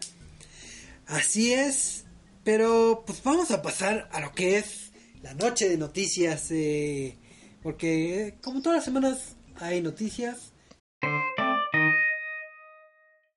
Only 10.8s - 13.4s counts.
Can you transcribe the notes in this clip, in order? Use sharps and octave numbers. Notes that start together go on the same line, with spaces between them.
D3 C5
A3 C4 D5
D#3 D#5